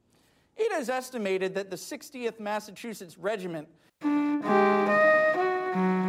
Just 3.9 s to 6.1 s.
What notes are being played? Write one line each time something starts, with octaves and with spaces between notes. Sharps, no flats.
D4
G#3 G4
D#5
F#4
F#3